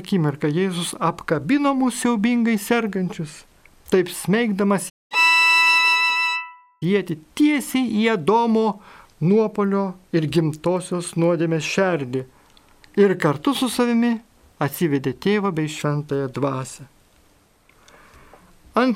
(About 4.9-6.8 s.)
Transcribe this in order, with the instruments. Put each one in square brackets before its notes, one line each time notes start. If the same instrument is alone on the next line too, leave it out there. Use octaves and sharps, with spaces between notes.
[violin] B5 E6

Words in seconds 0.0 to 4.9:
akimirką, Jėzus apkabino mūsų siaubingai sergančius, taip smeigdamas